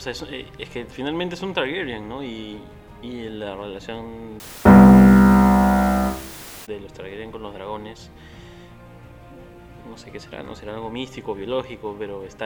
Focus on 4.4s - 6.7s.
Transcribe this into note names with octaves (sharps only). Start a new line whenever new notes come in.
C2 B3